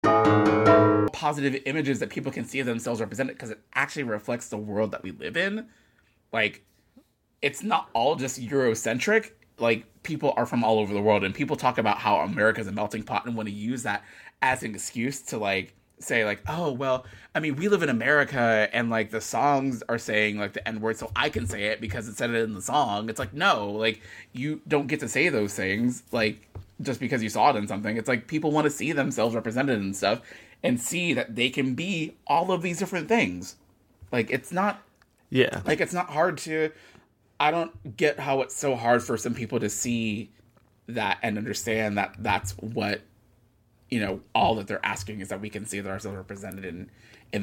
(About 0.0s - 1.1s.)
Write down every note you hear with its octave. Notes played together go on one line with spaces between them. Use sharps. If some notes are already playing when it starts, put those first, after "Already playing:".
A2 E4 A4 E5 G#5
G#2
A2
G#2 B4 E5 B5